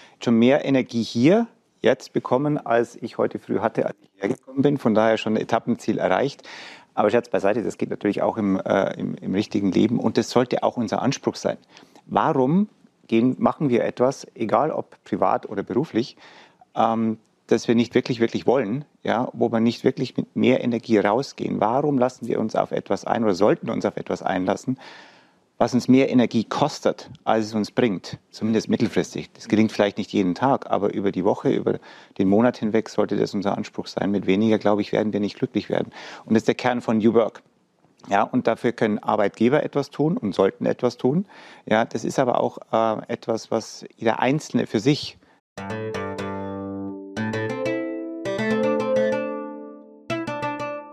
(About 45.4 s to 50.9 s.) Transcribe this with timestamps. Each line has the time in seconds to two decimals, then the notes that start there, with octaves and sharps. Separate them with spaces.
45.58 G2
45.70 A2
45.94 G2
46.18 G2
47.17 A2
47.33 A2
47.50 C4
47.66 E4
48.25 G3
48.38 A3
48.50 C4
48.63 D4
48.80 C4
48.96 A3
49.12 D4
50.10 E4
50.27 D4
50.42 D4
50.60 D4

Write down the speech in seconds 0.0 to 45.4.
schon mehr Energie hier jetzt bekommen, als ich heute früh hatte, als ich hergekommen bin. Von daher schon ein Etappenziel erreicht. Aber Scherz beiseite, das geht natürlich auch im, äh, im, im, richtigen Leben und das sollte auch unser Anspruch sein. Warum gehen, machen wir etwas, egal ob privat oder beruflich, ähm, das wir nicht wirklich, wirklich wollen, ja, wo wir nicht wirklich mit mehr Energie rausgehen? Warum lassen wir uns auf etwas ein oder sollten uns auf etwas einlassen, was uns mehr Energie kostet, als es uns bringt, zumindest mittelfristig. Das gelingt vielleicht nicht jeden Tag, aber über die Woche, über den Monat hinweg sollte das unser Anspruch sein. Mit weniger, glaube ich, werden wir nicht glücklich werden. Und das ist der Kern von New Work. Ja, und dafür können Arbeitgeber etwas tun und sollten etwas tun. Ja, das ist aber auch äh, etwas, was jeder Einzelne für sich